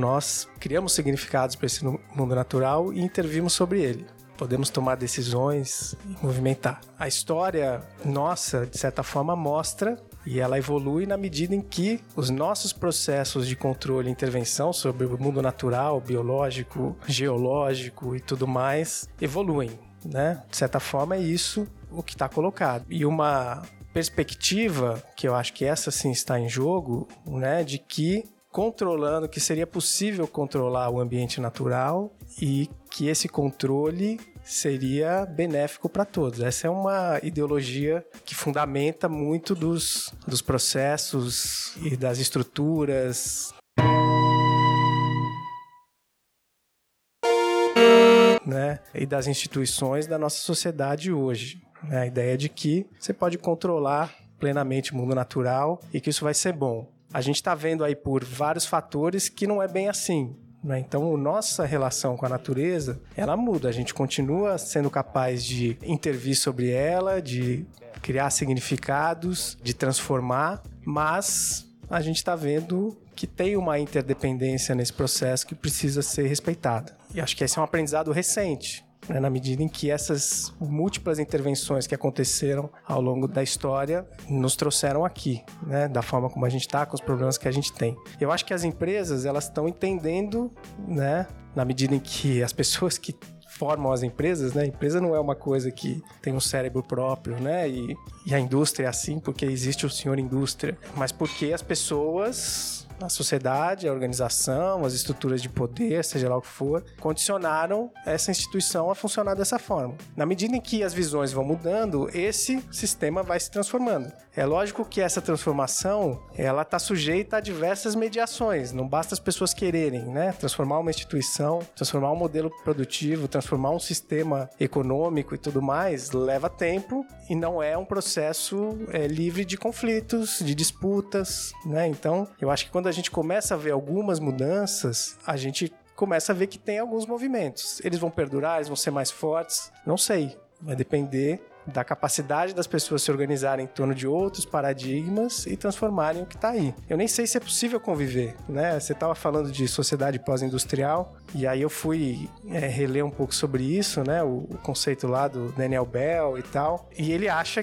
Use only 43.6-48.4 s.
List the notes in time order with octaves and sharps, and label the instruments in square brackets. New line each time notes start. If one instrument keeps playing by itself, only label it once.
[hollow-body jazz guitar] B2 D#3 [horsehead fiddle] B5
[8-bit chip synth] F4 A#4
[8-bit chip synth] G3 E5 C#7 [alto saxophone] A#3